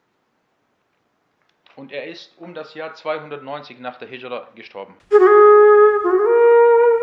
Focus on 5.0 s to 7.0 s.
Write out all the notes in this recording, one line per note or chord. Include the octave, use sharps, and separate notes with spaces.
G#4
F#4
G#4
F4
F#4
G#4
A#4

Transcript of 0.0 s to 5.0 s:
Und er ist um das Jahr 290 nach der Hijra gestorben.